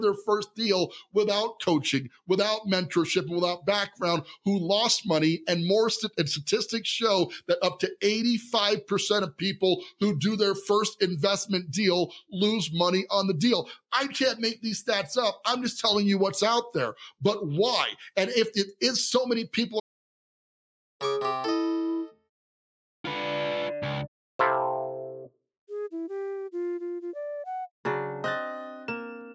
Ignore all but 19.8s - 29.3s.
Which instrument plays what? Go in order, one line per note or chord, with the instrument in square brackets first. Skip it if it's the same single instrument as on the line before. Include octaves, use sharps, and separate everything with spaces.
[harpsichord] C#3 C#6 D6 [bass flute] G#4
[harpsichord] C3 G4
[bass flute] E4 [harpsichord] A4 D#5
[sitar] D3 [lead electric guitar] F4 B4
[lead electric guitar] C#2
[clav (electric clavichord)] C3 C4 E4 A4 E5 F5
[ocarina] G#4
E4
G4
F4
F4
F4
D5
F#5
[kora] C#3 F#3 D4
[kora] C4 [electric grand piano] D#5 F#6 A6
[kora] A#3 [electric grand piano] E7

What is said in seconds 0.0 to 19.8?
their first deal without coaching, without mentorship, and without background who lost money. And more st- and statistics show that up to 85% of people who do their first investment deal lose money on the deal. I can't make these stats up. I'm just telling you what's out there. But why? And if it is so many people